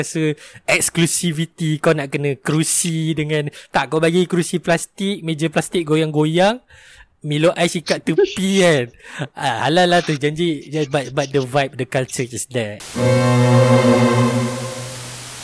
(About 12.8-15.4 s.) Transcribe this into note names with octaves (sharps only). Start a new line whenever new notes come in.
B2 C5